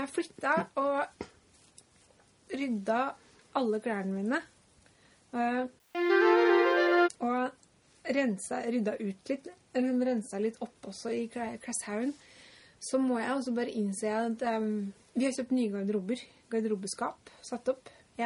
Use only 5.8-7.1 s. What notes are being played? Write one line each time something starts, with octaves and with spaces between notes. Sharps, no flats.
F4
G4
A4
A#4
G4
C5
D5
F5